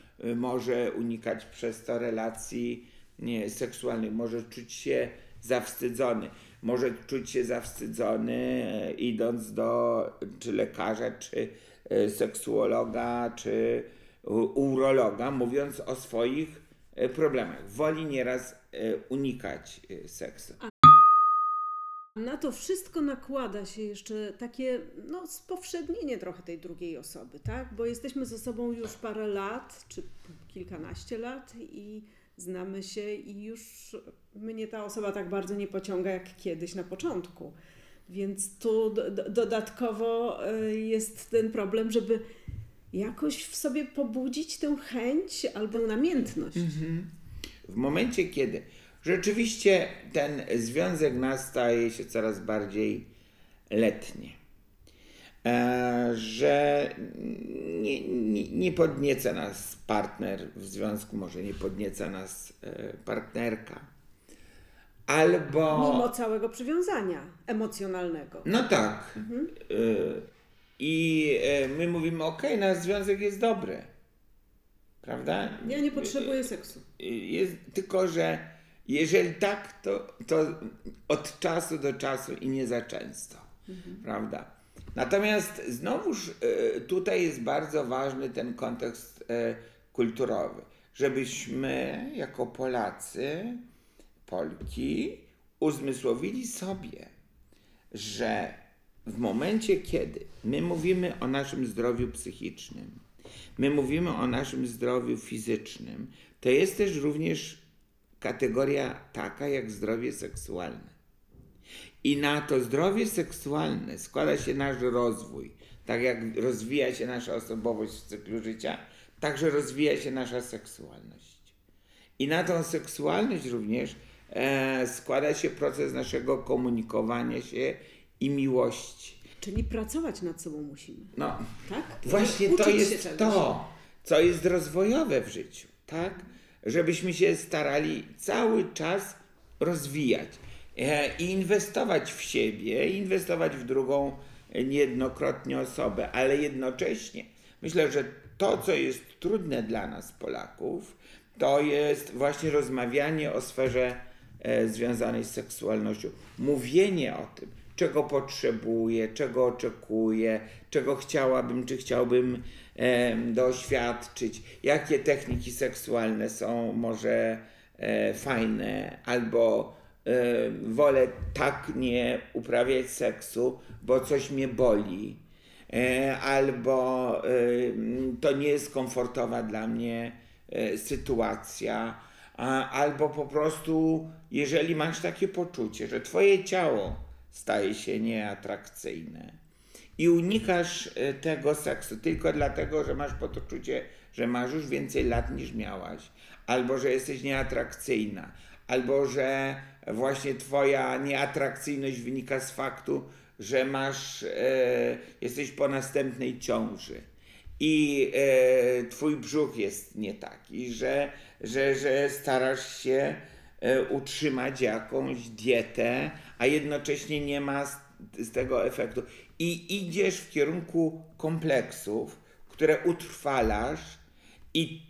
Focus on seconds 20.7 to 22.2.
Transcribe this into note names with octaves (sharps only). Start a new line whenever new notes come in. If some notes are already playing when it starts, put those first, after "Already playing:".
D#6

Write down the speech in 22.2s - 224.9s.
na to wszystko nakłada się jeszcze takie no, spowszednienie trochę tej drugiej osoby, tak? Bo jesteśmy ze sobą już parę lat, czy kilkanaście lat i znamy się i już mnie ta osoba tak bardzo nie pociąga jak kiedyś na początku. Więc tu do, do, dodatkowo y, jest ten problem, żeby jakoś w sobie pobudzić tę chęć albo namiętność. W momencie, kiedy rzeczywiście ten związek nas staje się coraz bardziej letni, e, że nie, nie, nie podnieca nas partner w związku, może nie podnieca nas e, partnerka, albo... Mimo całego przywiązania emocjonalnego. No tak. Y, I y, my mówimy, okej, nasz związek jest dobry. Prawda? Ja nie potrzebuję seksu. Y, Jest, tylko, że jeżeli tak, to, to od czasu do czasu i nie za często. Prawda? Natomiast znowuż y, tutaj jest bardzo ważny ten kontekst y, kulturowy, żebyśmy jako Polacy, Polki, uzmysłowili sobie, że w momencie, kiedy my mówimy o naszym zdrowiu psychicznym, my mówimy o naszym zdrowiu fizycznym, to jest też również kategoria taka jak zdrowie seksualne. I na to zdrowie seksualne składa się nasz rozwój. Tak jak rozwija się nasza osobowość w cyklu życia, także rozwija się nasza seksualność. I na tą seksualność również e, składa się proces naszego komunikowania się i miłości. Czyli pracować nad sobą musimy. No, Tak? Właśnie Uczyć to jest to, co jest rozwojowe w życiu, tak? Żebyśmy się starali cały czas rozwijać e, i inwestować w siebie, inwestować w drugą niejednokrotnie osobę, ale jednocześnie myślę, że to, co jest trudne dla nas, Polaków, to jest właśnie rozmawianie o sferze e, związanej z seksualnością. Mówienie o tym, czego potrzebuję, czego oczekuję, czego chciałabym, czy chciałbym e, doświadczyć, jakie techniki seksualne są może e, fajne, albo e, wolę tak nie uprawiać seksu, bo coś mnie boli, e, albo e, to nie jest komfortowa dla mnie e, sytuacja, a, albo po prostu, jeżeli masz takie poczucie, że twoje ciało staje się nieatrakcyjne. I unikasz e, tego seksu tylko dlatego, że masz poczucie, że masz już więcej lat niż miałaś, albo że jesteś nieatrakcyjna, albo że właśnie twoja nieatrakcyjność wynika z faktu, że masz, e, jesteś po następnej ciąży. I e, twój brzuch jest nie taki, że, że, że starasz się utrzymać jakąś dietę, a jednocześnie nie ma z, tego efektu. I idziesz w kierunku kompleksów, które utrwalasz, i